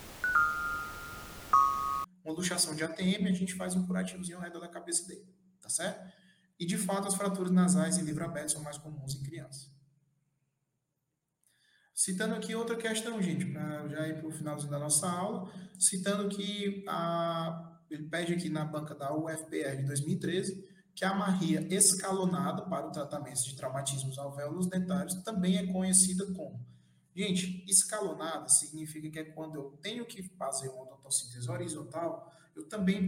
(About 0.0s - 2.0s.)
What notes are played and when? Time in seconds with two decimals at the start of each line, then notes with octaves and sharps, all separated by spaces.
0.24 F#6
0.35 D#6 F6
1.53 C#6 D#6